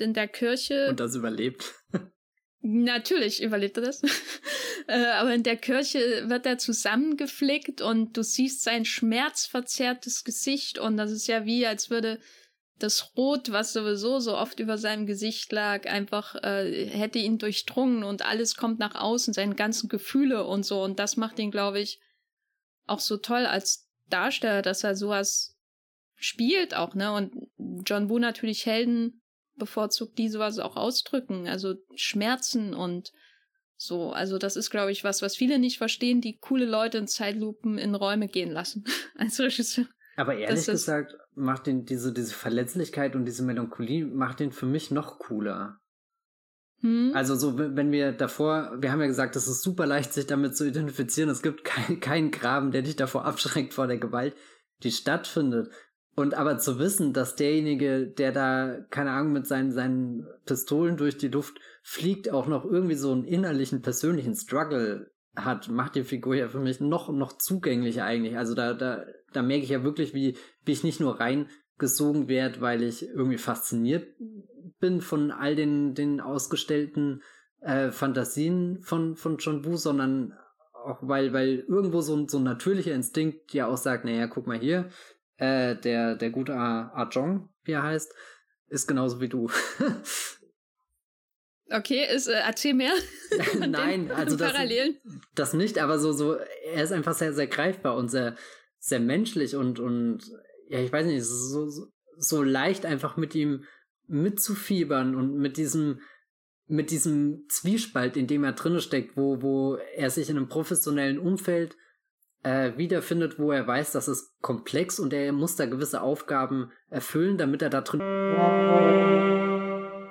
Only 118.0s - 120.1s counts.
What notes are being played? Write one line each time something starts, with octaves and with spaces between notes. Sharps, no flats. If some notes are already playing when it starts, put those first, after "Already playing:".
Already playing: G3
E3
F3
F3
E3